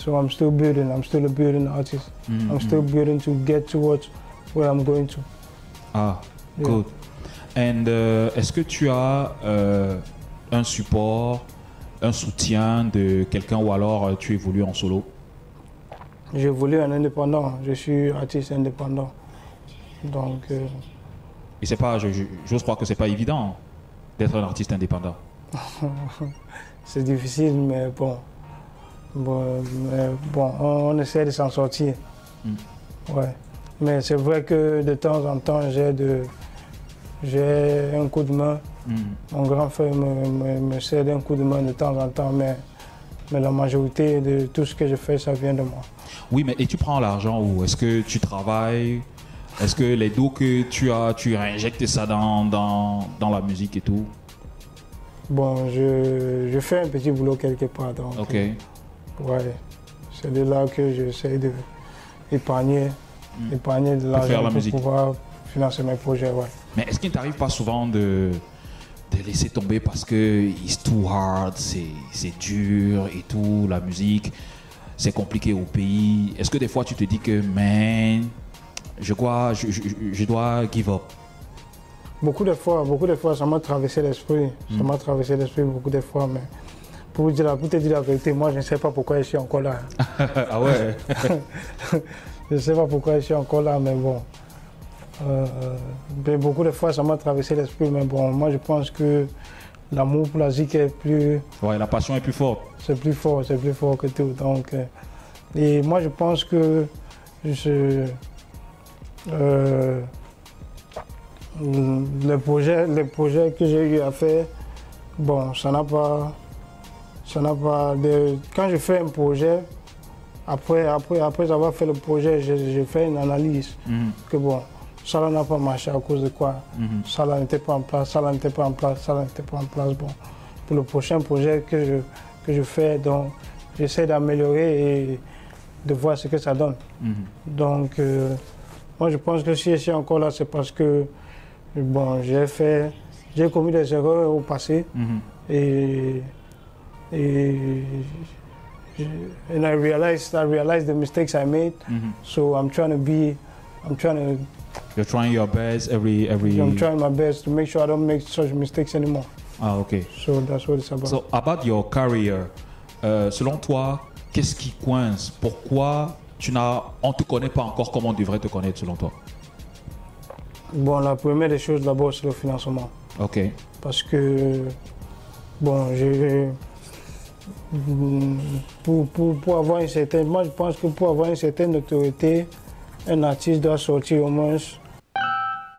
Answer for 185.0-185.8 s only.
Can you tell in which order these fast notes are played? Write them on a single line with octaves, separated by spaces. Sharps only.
G5 G6 F#6 E6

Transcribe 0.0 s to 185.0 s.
So I'm still building. I'm still a building artist. I'm still building to get towards where I'm going to. Ah, Yeah. good. And euh, est-ce que tu as euh, un support, un soutien de quelqu'un ou alors euh, tu évolues en solo? J'évolue en indépendant. Je suis artiste indépendant. Donc, euh, Et c'est pas, j'ose croire que c'est pas évident d'être un artiste indépendant. c'est difficile, mais bon, Bon, mais bon, on, on essaie de s'en sortir. Mm. Ouais. Mais c'est vrai que de temps en temps, j'ai de, j'ai un coup de main. Mm. Mon grand frère me, me, me cède un coup de main de temps en temps, mais, mais la majorité de tout ce que je fais, ça vient de moi. Oui, mais et tu prends l'argent où? Est-ce que tu travailles? Est-ce que les dos que tu as, tu injectes ça dans, dans, dans la musique et tout? Bon, je, je fais un petit boulot quelque part. Donc, Ok. euh, ouais, c'est de là que j'essaie de épargner, épargner de l'argent la pour, musique. pouvoir financer mes projets. Ouais. Mais est-ce qu'il ne t'arrive pas souvent de, de laisser tomber parce que it's too hard, c'est dur et tout, la musique, c'est compliqué au pays Est-ce que des fois tu te dis que, man, je dois, je, je, je dois give up? Beaucoup de fois, beaucoup de fois, ça m'a traversé l'esprit. Ça m'a traversé l'esprit beaucoup de fois, mais pour, dire, la- pour te dire la vérité, moi, je ne sais pas pourquoi je suis encore là. Ah ouais? Je ne sais pas pourquoi je suis encore là, mais bon. Euh, mais beaucoup de fois, ça m'a traversé l'esprit, mais bon, moi, je pense que l'amour pour la musique est plus, Ouais, la passion est plus forte. C'est plus fort, c'est plus fort que tout. Donc, euh, et moi, je pense que je, euh, le projet, le projet que j'ai eu à faire, bon, ça n'a pas, ça n'a pas de, quand je fais un projet, après, après, après avoir fait le projet, je, je fais une analyse Mhm, que bon, ça là n'a pas marché à cause de quoi mhm. ça là n'était pas en place, ça là n'était pas en place, ça là n'était pas en place. Bon, pour le prochain projet que je, que je fais, donc j'essaie d'améliorer et de voir ce que ça donne. Mhm. Donc, euh, moi je pense que si je suis encore là, c'est parce que bon, j'ai fait, j'ai commis des erreurs au passé Mhm. et et and I realized I realized the mistakes I made. Mhm. So I'm trying to be, I'm trying to You're trying your best every every. I'm trying my best to make sure I don't make such mistakes anymore. Ah ok. So that's what it's about. So about your career, euh, selon toi, qu'est-ce qui coince? Pourquoi tu n'as, on te connaît pas encore comme on devrait te connaître selon toi? Bon, la première des choses d'abord, c'est le financement. Ok. Parce que, bon, j'ai. Pour, pour, pour avoir une certaine. Moi, je pense que pour avoir une certaine notoriété, un artiste doit sortir au moins